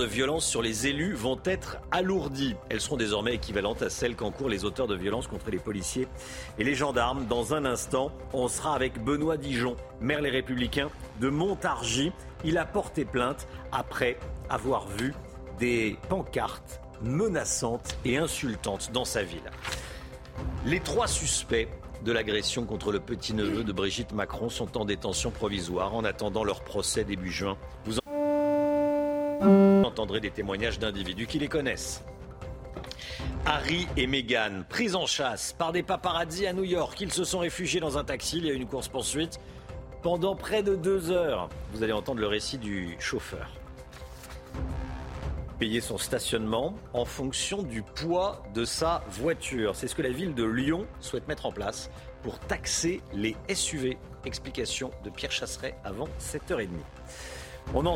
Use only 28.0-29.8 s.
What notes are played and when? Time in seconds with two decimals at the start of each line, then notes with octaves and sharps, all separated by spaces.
28.10 D4
29.41 G3